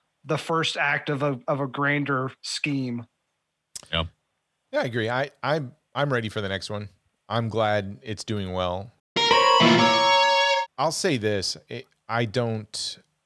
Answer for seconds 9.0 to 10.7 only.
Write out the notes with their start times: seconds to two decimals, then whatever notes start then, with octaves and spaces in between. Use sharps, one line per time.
9.17 A#4
9.31 A#4 C5 C#5 B5
9.60 A2 E3 A#3 E4 F4
9.79 C#5 A#5 D6 E6